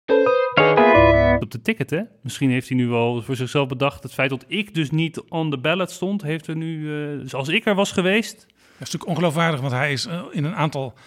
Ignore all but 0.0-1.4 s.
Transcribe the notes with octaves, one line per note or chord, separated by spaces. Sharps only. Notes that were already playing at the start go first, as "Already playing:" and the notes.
C#4 A4 B4 C5
B4 D#6
D3 D#3 D#4 G#4 C#5 F5
A#3 B3 F4 G#4 B4 E5
C#2 G#2 E4 D5
B3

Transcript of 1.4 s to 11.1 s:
op de ticket, hè? Misschien heeft hij nu wel voor zichzelf bedacht, het feit dat ik dus niet on the ballot stond, heeft er nu, eh, dus als ik er was geweest, Dat is natuurlijk ongeloofwaardig, want hij is eh, in een aantal